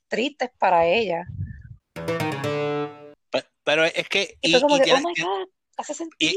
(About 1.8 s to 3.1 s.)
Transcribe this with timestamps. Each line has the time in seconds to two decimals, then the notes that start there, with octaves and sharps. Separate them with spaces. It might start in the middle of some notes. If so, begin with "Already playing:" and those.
1.96 E2
2.08 E3
2.20 D#3
2.32 C#3
2.44 D3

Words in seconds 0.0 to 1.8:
tristes para ella.